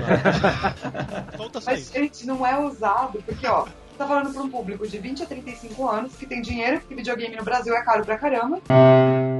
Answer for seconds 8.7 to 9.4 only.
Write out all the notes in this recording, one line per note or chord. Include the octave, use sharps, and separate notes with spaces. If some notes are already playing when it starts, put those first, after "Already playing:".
Already playing: C3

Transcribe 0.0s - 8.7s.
lá. Falta só Mas, isso. gente, não é usado, porque, ó, você tá falando pra um público de 20 a 35 anos que tem dinheiro, porque videogame no Brasil é caro pra caramba,